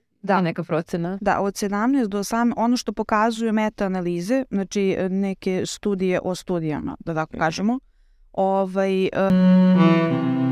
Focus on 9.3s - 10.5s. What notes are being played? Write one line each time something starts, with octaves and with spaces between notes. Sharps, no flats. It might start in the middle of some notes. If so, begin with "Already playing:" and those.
Already playing: F#3
E3
C3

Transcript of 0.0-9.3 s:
da. neka procena. Da, od 17 do 18, ono što pokazuju meta-analize, znači neke studije o studijama, da tako kažemo, ovaj,